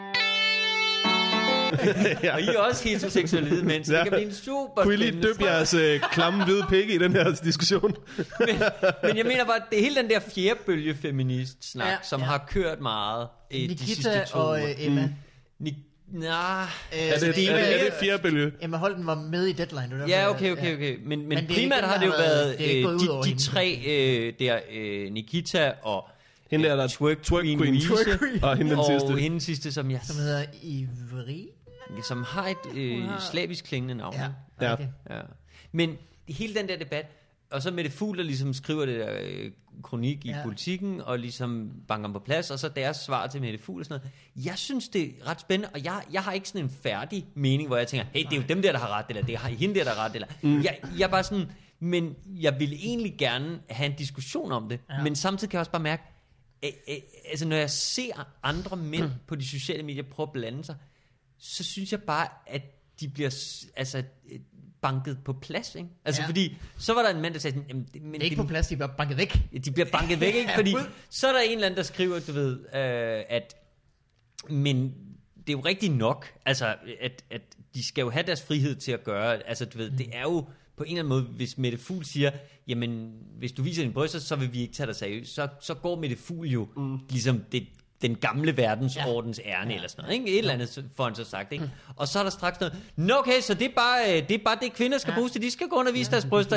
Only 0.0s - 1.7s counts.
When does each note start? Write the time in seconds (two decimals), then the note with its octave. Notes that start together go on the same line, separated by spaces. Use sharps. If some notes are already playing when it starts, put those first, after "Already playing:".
Already playing: G3
0.15 B4
0.20 A4
1.04 F#3 A3
1.32 F#3 A3
1.48 C4